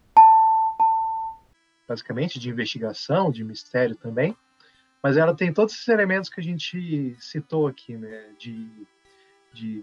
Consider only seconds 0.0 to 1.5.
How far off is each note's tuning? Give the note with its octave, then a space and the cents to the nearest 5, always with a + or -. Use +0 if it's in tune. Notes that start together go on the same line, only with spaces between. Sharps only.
A5 +15
A5 +25